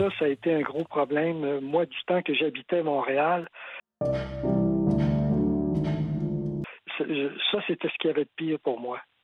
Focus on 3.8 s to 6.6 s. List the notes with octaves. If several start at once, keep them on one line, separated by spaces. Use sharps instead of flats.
C2 D5
C3 E3 G3
D2
D3 F#3 A3
G#1
G#2 F3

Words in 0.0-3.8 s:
Ça, ça a été un gros problème. Euh, moi, du temps que j'habitais Montréal,